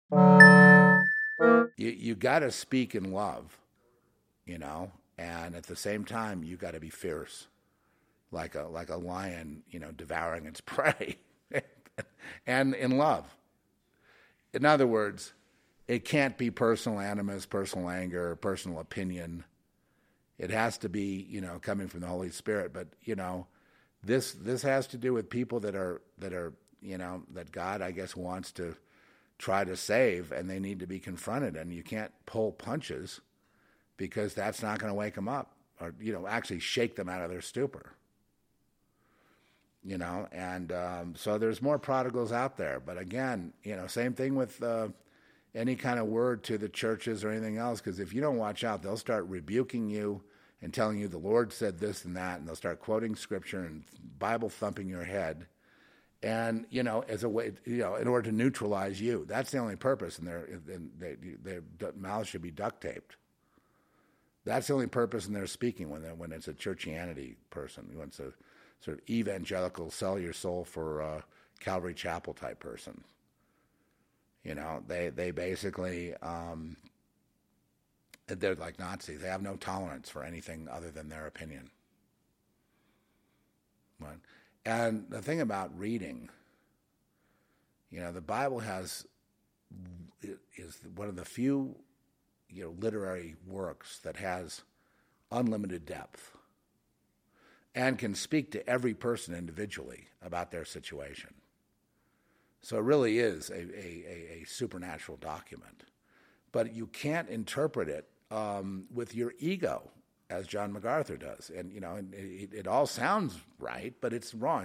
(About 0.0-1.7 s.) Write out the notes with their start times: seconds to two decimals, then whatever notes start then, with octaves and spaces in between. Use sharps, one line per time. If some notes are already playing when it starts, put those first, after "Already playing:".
0.12 D3 F#3
0.40 A6
1.40 E3 A#3 A#4